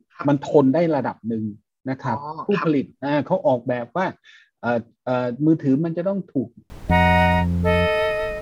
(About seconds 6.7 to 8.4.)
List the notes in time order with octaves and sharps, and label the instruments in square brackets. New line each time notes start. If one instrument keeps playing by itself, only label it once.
[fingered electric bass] F2 [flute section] D#5 F#5 A#5
[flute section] A4 D#5